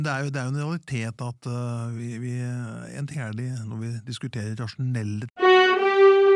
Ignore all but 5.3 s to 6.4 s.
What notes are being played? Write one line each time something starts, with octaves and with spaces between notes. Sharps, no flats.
F#4
G4